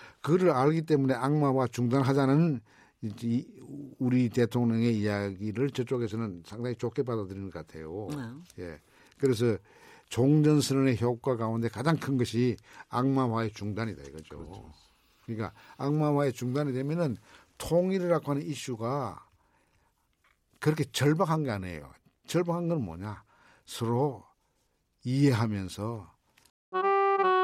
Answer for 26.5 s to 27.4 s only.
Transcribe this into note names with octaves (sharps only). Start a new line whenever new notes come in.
F#4
G4
G4
F#4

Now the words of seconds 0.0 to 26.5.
그를 알기 때문에 악마화 중단하자는 우리 대통령의 이야기를 저쪽에서는 상당히 좋게 받아들이는 것 같아요. 네. 예. 그래서 종전선언의 효과 가운데 가장 큰 것이 악마화의 중단이다 이거죠. 그렇죠. 그러니까 악마화의 중단이 되면은 통일이라고 하는 이슈가 그렇게 절박한 게 아니에요. 절박한 건 뭐냐? 서로 이해하면서